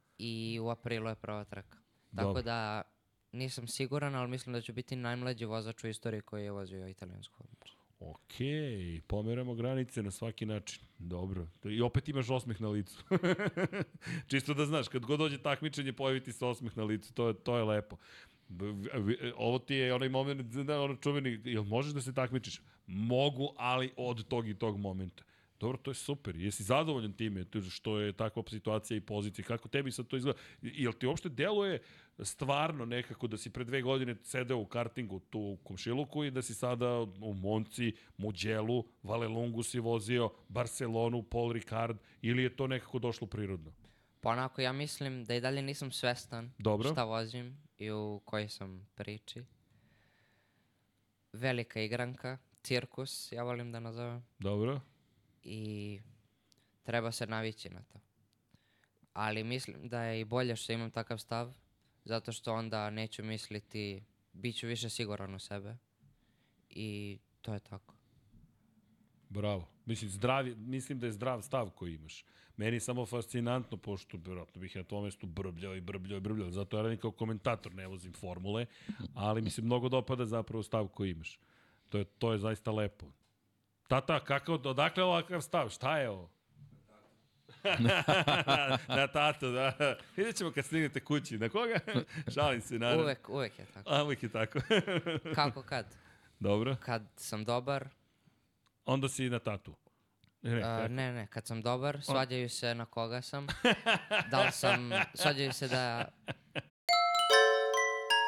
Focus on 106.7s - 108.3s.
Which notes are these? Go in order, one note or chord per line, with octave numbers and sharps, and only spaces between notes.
F5 E6
E6 F#7
A4 C#5 F#5 C6 G6 A6
C6 B6
A#5 G#6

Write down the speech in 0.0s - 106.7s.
I u aprilu je prva trka. Tako Dobro. da nisam siguran, ali mislim da ću biti najmlađi vozač u istoriji koji je vozio italijansku formulu. Okej, pomeramo granice na svaki način. Dobro. I opet imaš osmeh na licu. Čisto da znaš, kad god dođe takmičenje, pojaviti se osmeh na licu, to je, to je lepo. Ovo ti je onaj moment, da, ono čuveni, jel možeš da se takmičiš? Mogu, ali od tog i tog momenta. Dobro, to je super. Jesi zadovoljan time što je takva situacija i pozicija? Kako tebi sad to izgleda? Jel ti uopšte deluje stvarno nekako da si pre dve godine sedeo u kartingu tu u Komšiluku i da si sada u Monci, Muđelu, Valelungu si vozio, Barcelonu, Paul Ricard ili je to nekako došlo prirodno? Pa onako, ja mislim da i dalje nisam svestan Dobro. šta vozim i u kojoj sam priči. Velika igranka, cirkus, ja volim da nazovem. Dobro? I treba se navići na to. Ali mislim da je i bolje što imam takav stav, zato što onda neću misliti, bit ću više siguran u sebe i to je tako. Bravo. Mislim, zdravi, mislim da je zdrav stav koji imaš. Meni je samo fascinantno, pošto vjerojatno bih na tom mestu brbljao i brbljao i brbljao. Zato ja radim kao komentator, ne vozim formule, ali mi se mnogo dopada zapravo stav koji imaš. To je, to je zaista lepo. Tata, kakav, odakle ovakav stav? Šta je ovo? na tatu, da. Vidjet ćemo kad stignete kući. Na koga? Šalim se, naravno. Uvek, uvek je tako. A, uvek je tako. Kako kad? Dobro. Kad sam dobar, Onda si na tatu. Ne, ne, a, kako? ne, ne, kad sam dobar, svađaju se na koga sam. Da li sam, svađaju se da,